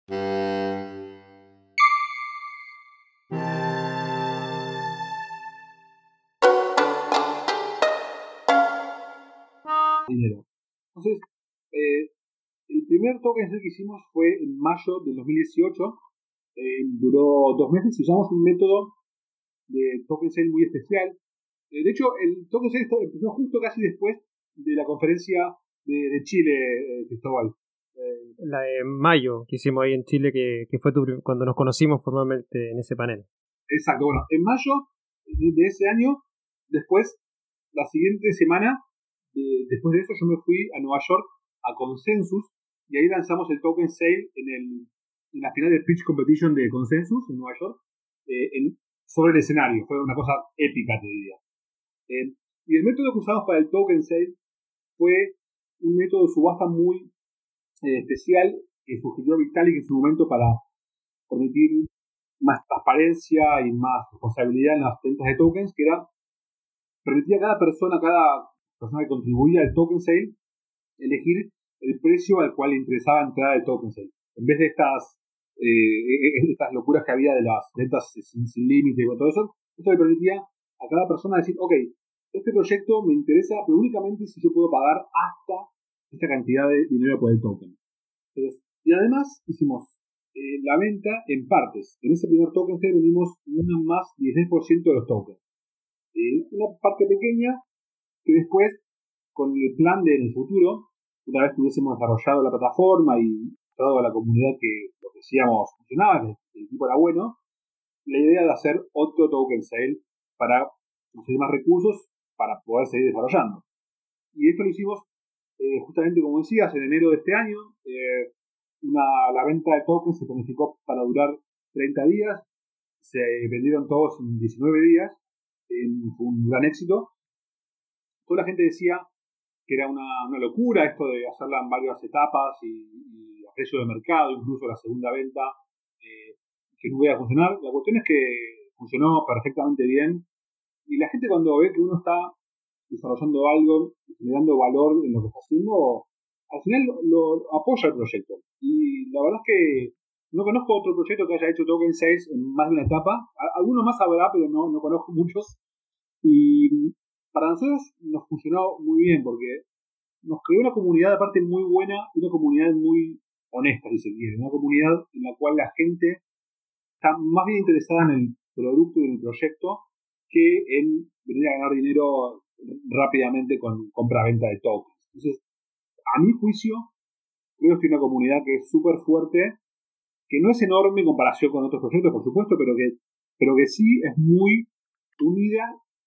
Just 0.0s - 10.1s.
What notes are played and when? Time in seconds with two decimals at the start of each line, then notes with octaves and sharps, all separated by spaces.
0.10 G2
1.78 D6 C7 C#7
3.32 C3 D#3 E3 G4 A5
6.42 F#4 B4 C#5
6.77 D3 D4 B4
7.12 D3 D4 G#5
7.48 G4 G#4
7.82 D#5
8.48 C#4 F5
9.67 D#4